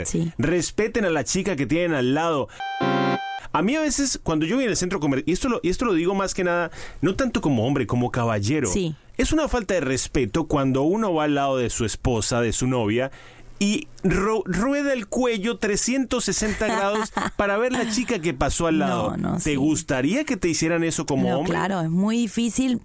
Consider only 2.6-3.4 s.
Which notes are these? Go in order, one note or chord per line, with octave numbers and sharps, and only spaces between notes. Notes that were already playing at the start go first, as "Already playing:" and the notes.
Already playing: G5
C#3 G3 C4 F4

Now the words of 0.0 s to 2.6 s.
Sí. Respeten a la chica que tienen al lado.